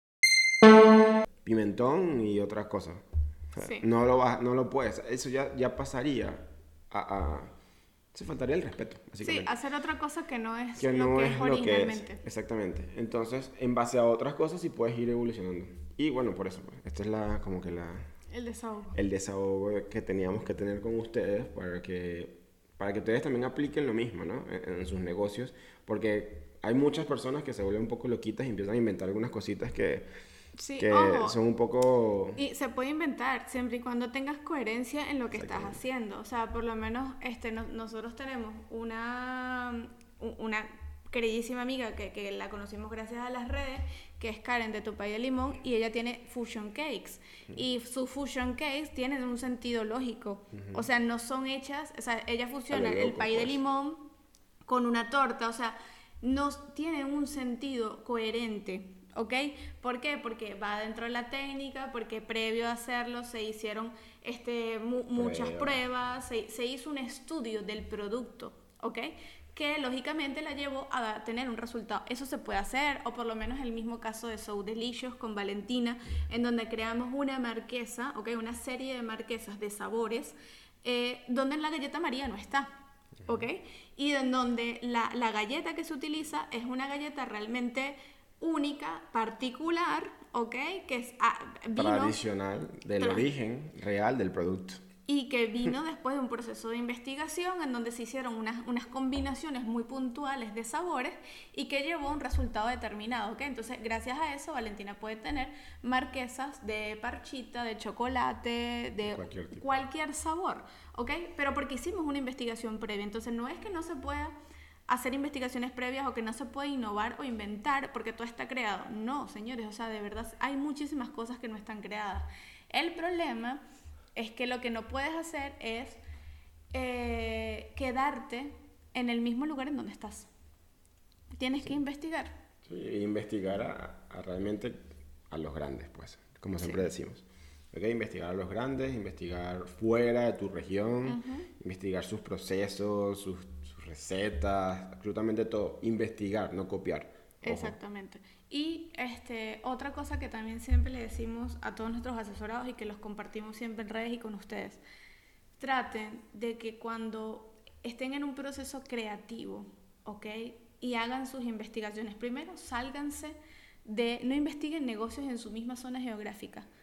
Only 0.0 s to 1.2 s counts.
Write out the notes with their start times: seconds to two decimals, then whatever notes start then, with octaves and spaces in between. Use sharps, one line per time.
0.23 C7
0.62 A3